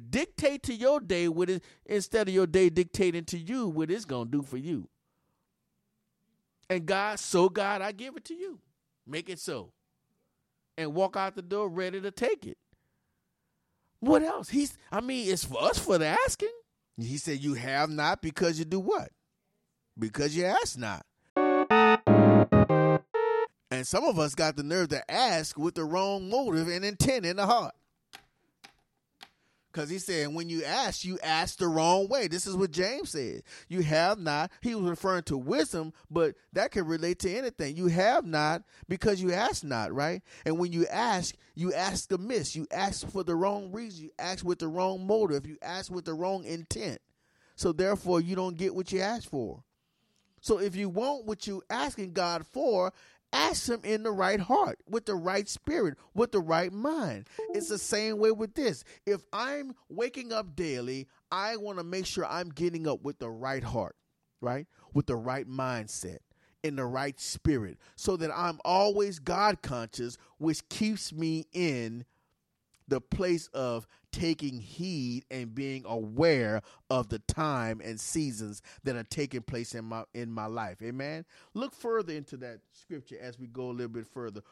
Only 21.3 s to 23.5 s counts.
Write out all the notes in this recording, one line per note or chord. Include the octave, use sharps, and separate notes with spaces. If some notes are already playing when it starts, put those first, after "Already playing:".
D4 F#4 C#5
A3 A4 F#5 A5 A#5 D#6
A2 G3 G#3 C#4 D#4 F4
E2 G#2 B2 G#3 C#4 D#5
D#3 G4 C5
A4 A#4